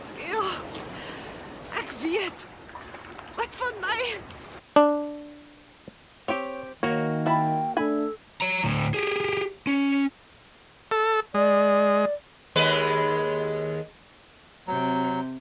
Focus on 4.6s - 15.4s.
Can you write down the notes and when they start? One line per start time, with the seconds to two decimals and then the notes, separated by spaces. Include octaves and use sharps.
4.76 D4
6.28 C4 G4 C#5
6.83 D#3 A#3 F#4 C#5
7.26 E4 G5 A5 B5
7.77 A3 D4 A4 G#5 B5
8.41 C#5 A#5
8.64 D2 A2
8.94 G4 G#4
9.67 C#4
10.91 A4
11.34 G#3 D5
12.56 D#2 G#3 B4
14.67 C3 F#3 G6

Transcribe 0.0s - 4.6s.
ja. Ek weet. Wat van my?